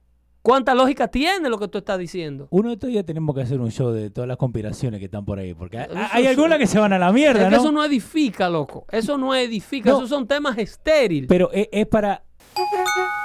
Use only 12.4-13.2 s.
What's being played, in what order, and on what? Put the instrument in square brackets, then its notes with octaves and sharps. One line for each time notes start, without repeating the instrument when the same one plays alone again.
[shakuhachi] F#4 [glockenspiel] G#5
[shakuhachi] G#4
F#4
[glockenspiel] D#6 F#6 C#7
[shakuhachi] F#4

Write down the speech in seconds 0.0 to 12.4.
cuánta lógica tiene lo que tú estás diciendo. Uno de estos días tenemos que hacer un show de todas las conspiraciones que están por ahí. Porque hay, algunas que se van a la mierda, es que ¿no? eso no edifica, loco. Eso no edifica. No. Esos son temas estériles. Pero es, es para